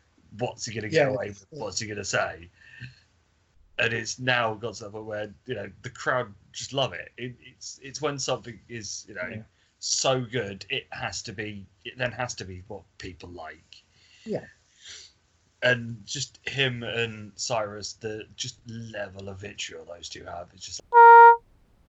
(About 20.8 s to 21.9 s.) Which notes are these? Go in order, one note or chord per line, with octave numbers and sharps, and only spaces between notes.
A#4